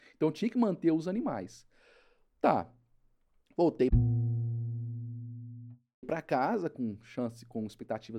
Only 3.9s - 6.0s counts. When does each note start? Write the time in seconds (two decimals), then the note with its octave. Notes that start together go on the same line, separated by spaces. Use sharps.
3.92 A#2 B3